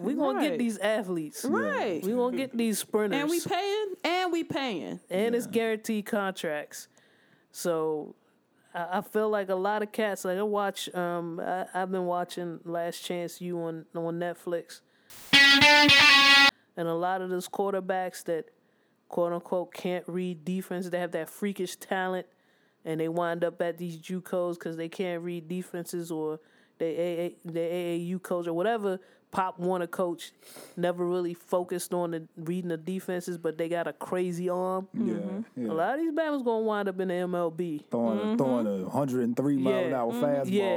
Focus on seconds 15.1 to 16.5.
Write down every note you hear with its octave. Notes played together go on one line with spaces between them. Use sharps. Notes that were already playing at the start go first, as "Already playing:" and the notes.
C#4
D4
C#4
D4
C#4